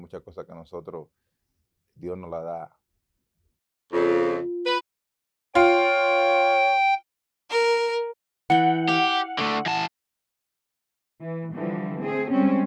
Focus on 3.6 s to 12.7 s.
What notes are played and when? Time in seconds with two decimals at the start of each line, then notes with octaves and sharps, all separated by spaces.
3.93 F2 C#3 F4
4.65 B4
5.55 F4 C#5 G5
7.50 A#4
8.50 E3 F#5 G5
8.89 G4 F5
9.39 D3 A3
9.66 E3 A5
11.20 E3
11.54 D3 E3 F3 G3
12.01 A3 C4 G#4
12.31 G3 G#3 C4 C#4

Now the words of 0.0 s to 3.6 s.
Hay muchas cosas que nosotros, Dios nos la da